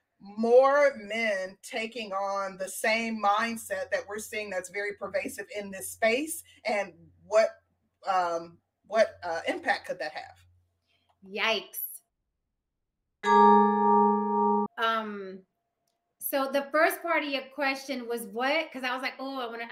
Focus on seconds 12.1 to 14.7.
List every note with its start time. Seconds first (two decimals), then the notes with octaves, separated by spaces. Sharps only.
13.23 G#3 G#4 A4 G#5 A#5 D6